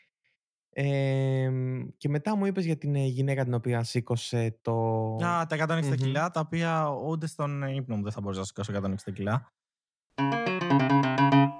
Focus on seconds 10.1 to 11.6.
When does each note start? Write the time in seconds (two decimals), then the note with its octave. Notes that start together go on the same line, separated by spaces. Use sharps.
10.18 C#3
10.32 A#3
10.46 F#3
10.61 F3
10.70 C#3
10.79 C3
10.89 C#3
11.03 C3
11.18 C#3
11.32 C#3